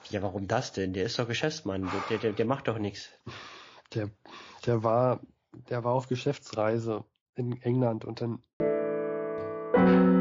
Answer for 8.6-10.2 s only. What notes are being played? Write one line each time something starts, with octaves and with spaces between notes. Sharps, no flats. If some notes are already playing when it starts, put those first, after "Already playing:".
Already playing: E3 A3 D4
F#3 C4 F#4 B4